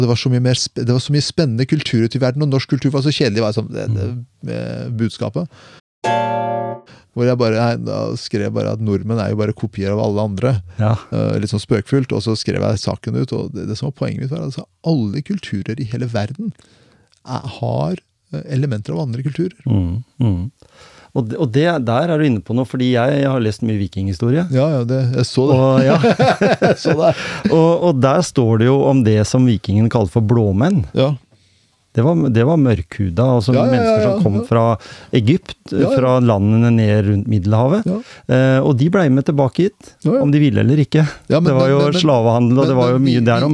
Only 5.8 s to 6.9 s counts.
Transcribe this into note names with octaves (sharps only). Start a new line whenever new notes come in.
A#2 G3 F4 C#5 D5 A5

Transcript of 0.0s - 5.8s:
Og det var, mer, det var så mye spennende kultur ute i verden, og norsk kultur var så kjedelig, var sånn, det, det, eh, budskapet.